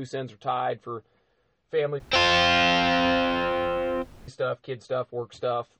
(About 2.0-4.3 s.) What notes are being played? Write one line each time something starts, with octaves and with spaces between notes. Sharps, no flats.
C4 F4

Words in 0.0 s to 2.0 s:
loose ends are tied for family